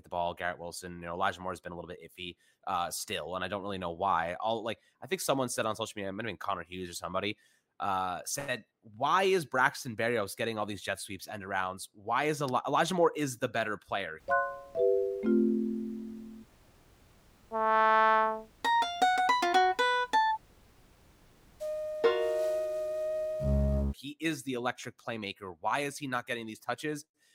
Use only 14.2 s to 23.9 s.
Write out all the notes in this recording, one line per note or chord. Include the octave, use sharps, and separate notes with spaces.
C#5 F5 C6 F#6
G4 B4 E5
A3 C4 F4
A3
A#5
F5
F#5
F#5
B5
F4
F#4
B4
A5
D#5
F4 F#4 A#4
C#2